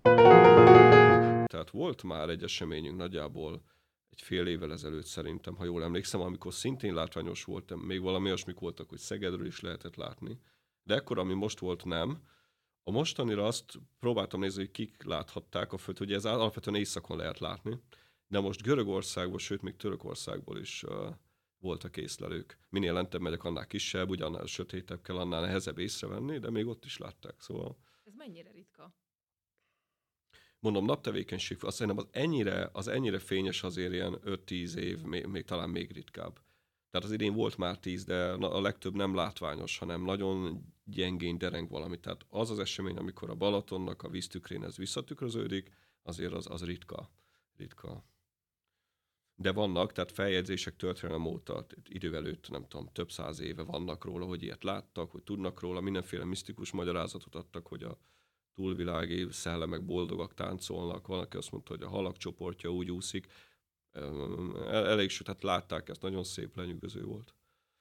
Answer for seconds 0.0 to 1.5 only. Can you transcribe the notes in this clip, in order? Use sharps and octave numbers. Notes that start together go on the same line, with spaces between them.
A#2 B4
A#4
F#4
F3 G#4
A#4
A#2 G#4
F#4
G#4
A#2
G#4
A#2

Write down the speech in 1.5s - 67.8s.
Tehát volt már egy eseményünk nagyjából egy fél évvel ezelőtt szerintem, ha jól emlékszem, amikor szintén látványos volt, még valami olyasmik voltak, hogy Szegedről is lehetett látni, de ekkor, ami most volt, nem. A mostanira azt próbáltam nézni, hogy kik láthatták a föld, hogy ez alapvetően éjszakon lehet látni, de most Görögországból, sőt még Törökországból is voltak észlelők. Minél lentebb megyek, annál kisebb, ugyanaz sötétebb kell, annál nehezebb észrevenni, de még ott is látták. Szóval... Ez mennyire ritka? mondom, naptevékenység, azt szerintem az ennyire, az ennyire fényes azért ilyen 5-10 év, még, még talán még ritkább. Tehát az idén volt már 10, de a legtöbb nem látványos, hanem nagyon gyengén dereng valami. Tehát az az esemény, amikor a Balatonnak a víztükrén ez visszatükröződik, azért az, az ritka. ritka. De vannak, tehát feljegyzések történelem óta, idő előtt, nem tudom, több száz éve vannak róla, hogy ilyet láttak, hogy tudnak róla, mindenféle misztikus magyarázatot adtak, hogy a, túlvilági szellemek boldogak táncolnak, van, aki azt mondta, hogy a halak csoportja úgy úszik. Elég sőt, hát látták ezt, nagyon szép, lenyűgöző volt.